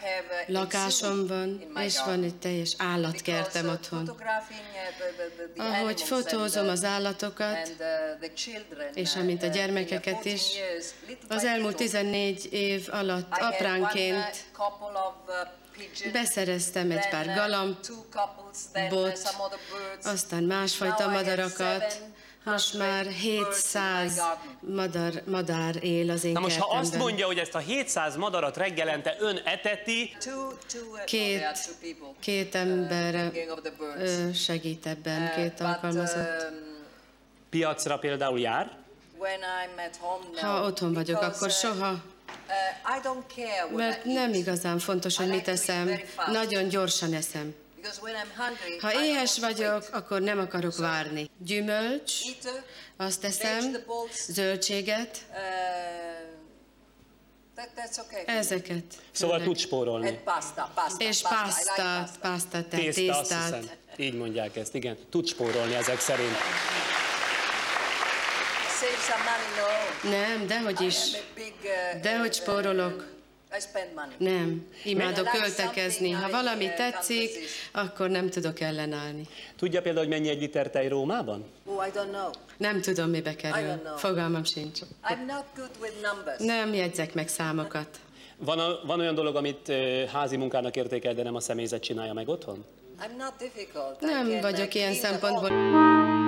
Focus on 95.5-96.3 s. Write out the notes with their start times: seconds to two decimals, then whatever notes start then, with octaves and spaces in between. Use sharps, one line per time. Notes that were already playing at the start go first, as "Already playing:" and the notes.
Already playing: A2 G4
95.69 D#4
96.05 D#4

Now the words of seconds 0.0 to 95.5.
lakásom zoo van, és van egy teljes állatkertem uh, otthon. uh, Ahogy fotózom az állatokat, uh, és uh, amint a uh, gyermekeket 14 is, az elmúlt little, 14 év alatt uh, apránként uh, beszereztem egy pár uh, galambot, uh, aztán másfajta madarakat. 700 Most már birds in my 700 garden. madar, madár él az én Na most, ha azt kertemben. mondja, hogy ezt a 700 madarat reggelente ön eteti, Két- két ember segít ebben, két alkalmazott. um, piacra például jár, Ha otthon vagyok, akkor uh, soha, uh, mert nem igazán fontos, hogy mit eszem, nagyon gyorsan eszem. Ha éhes vagyok, akkor nem akarok várni. Gyümölcs, azt eszem, vegetables, zöldséget, uh, okay. Ezeket. Szóval főleg. tud spórolni. És pasta. Pasta. tésztát. Így mondják ezt, igen. Tud spórolni ezek szerint. Nem, dehogy is. uh, Dehogy uh, spórolok. Nem, imádok költekezni. Ha valami tetszik, akkor nem tudok ellenállni. Tudja például, hogy mennyi egy liter tej Rómában? Oh, I don't know. Nem tudom, mibe kerül. Fogalmam sincs. I'm not good with numbers. Nem jegyzek meg számokat. Van, a, van olyan dolog, amit házi munkának értékel, de nem a személyzet csinálja meg otthon? Nem vagyok ilyen szempontból